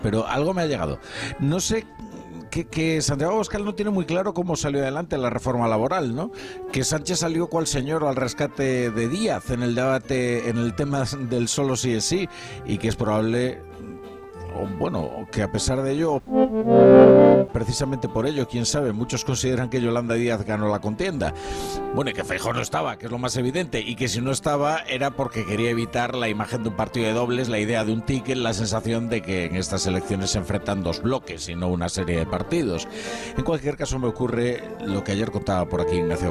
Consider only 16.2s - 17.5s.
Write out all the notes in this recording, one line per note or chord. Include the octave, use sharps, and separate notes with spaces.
A3 C4
A3
C3 A#3
G3
A3 C4
C4
A#3 D4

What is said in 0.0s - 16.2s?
pero algo me ha llegado. No sé que, que Santiago Abascal no tiene muy claro cómo salió adelante la reforma laboral, ¿no? Que Sánchez salió cual señor al rescate de Díaz en el debate, en el tema del solo sí es sí, y que es probable bueno, que a pesar de ello,